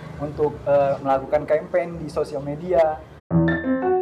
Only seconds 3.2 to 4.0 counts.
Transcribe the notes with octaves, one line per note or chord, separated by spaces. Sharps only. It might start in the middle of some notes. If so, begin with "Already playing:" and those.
E2
A6
C4
F#4